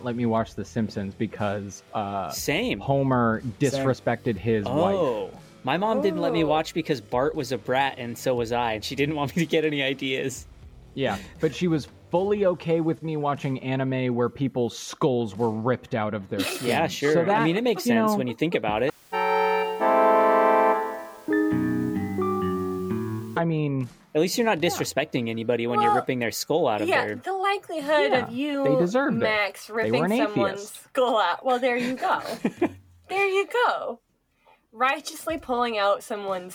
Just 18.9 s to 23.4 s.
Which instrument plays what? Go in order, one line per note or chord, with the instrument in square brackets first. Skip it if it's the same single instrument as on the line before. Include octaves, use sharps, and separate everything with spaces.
[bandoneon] F#3 A4 G5 A#5
G#3 A3 C4 E4 G4 A4
[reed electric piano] D#4 G#4 A6
[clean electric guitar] F#2 B2
G2
[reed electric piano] F#4 D6
[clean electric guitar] F#2
A2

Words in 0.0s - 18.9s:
let me watch The Simpsons because uh, Same. Homer disrespected his wife. Oh, my mom didn't let me Oh. watch because Bart was a brat and so was I, and she didn't want me to get any ideas. Yeah, but she was fully okay with me watching anime where people's skulls were ripped out of their skin. Yeah, sure. So that, I mean, it makes sense know, when you think about it.